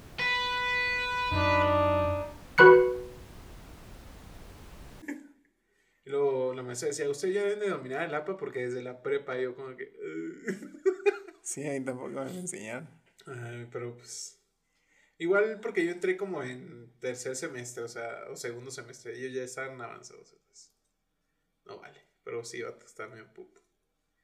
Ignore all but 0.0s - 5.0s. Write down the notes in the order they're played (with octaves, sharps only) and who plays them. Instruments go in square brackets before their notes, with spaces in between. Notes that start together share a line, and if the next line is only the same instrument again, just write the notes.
[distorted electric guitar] B4
[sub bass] F#2 [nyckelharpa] D4 D#4
[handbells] F#4 B4 B5 F#6 C#7